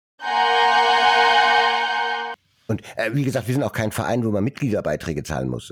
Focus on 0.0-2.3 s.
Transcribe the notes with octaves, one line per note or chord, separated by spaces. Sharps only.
A#3 F#5 G#5 A#5 C6 G6